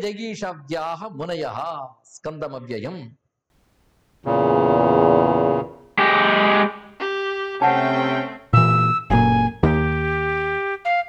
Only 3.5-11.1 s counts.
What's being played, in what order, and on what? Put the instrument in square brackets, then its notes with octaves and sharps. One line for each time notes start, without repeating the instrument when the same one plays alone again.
[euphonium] E2 [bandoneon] A#2 C#3
[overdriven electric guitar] G#3 G4
[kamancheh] G4
[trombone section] C3 [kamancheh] A3 C4 [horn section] C#4 G5 [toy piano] F#5 A5
[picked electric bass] A#2 E3 [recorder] E6
[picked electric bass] F#1 A#2 [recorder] G#5
[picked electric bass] D#2 [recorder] G4
[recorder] F5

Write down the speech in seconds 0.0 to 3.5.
జగీషాబ్ద్యాహ మునయ స్కందమవ్యయం.